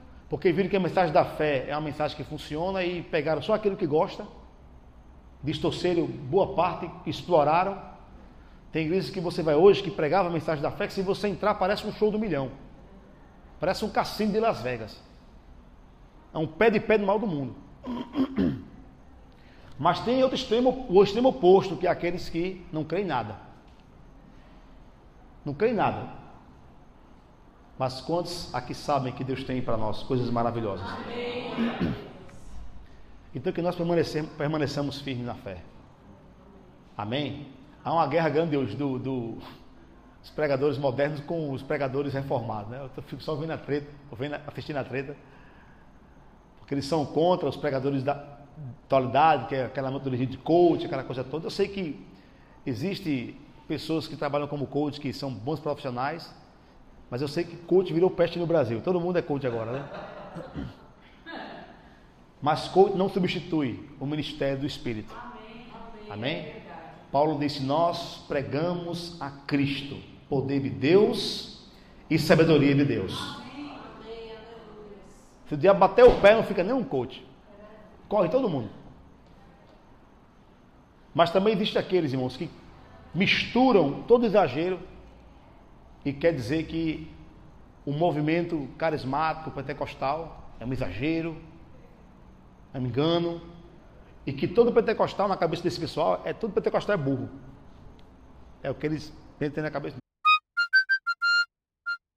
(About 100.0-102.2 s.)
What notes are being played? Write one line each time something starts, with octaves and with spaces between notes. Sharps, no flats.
D#6
F6
G6
G6
F6
F6
F6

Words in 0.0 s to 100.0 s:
porque viram que a mensagem da fé é uma mensagem que funciona e pegaram só aquilo que gosta, distorceram boa parte, exploraram. Tem igrejas que você vai hoje que pregava a mensagem da fé, que se você entrar parece um show do milhão. Parece um cassino de Las Vegas. É um pé de pé do mal do mundo. Mas tem outro extremo, o extremo oposto, que é aqueles que não creem nada. Não creem nada. Mas quantos aqui sabem que Deus tem para nós coisas maravilhosas? Amém. Então que nós permanecemos firmes na fé. Amém? Há uma guerra grande hoje do, do, dos pregadores modernos com os pregadores reformados. Né? Eu fico só vendo a treta, vendo, assistindo a treta, porque eles são contra os pregadores da atualidade, que é aquela metodologia de coach, aquela coisa toda. Eu sei que existe pessoas que trabalham como coach, que são bons profissionais, mas eu sei que coach virou peste no Brasil. Todo mundo é coach agora, né? Mas coach não substitui o ministério do Espírito. Amém? Paulo disse: Nós pregamos a Cristo, poder de Deus e sabedoria de Deus. Se o diabo bater o pé, não fica nem um coach. Corre todo mundo. Mas também existe aqueles, irmãos, que misturam todo exagero e quer dizer que o movimento carismático pentecostal é um exagero, é um engano, e que todo pentecostal na cabeça desse pessoal é todo pentecostal é burro. É o que eles têm na cabeça.